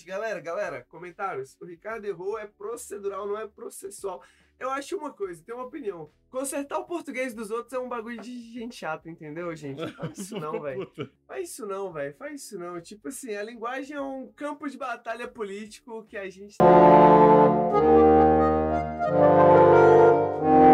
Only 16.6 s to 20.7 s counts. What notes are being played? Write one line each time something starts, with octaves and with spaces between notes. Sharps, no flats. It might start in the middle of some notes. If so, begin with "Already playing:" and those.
Already playing: D2 D3 F3
D#2 D#3 G#4
G4
G#4
D#5
F5
F5
G2 D3 F3 D#5
D5
C5
A#4
A#4
F2 D#3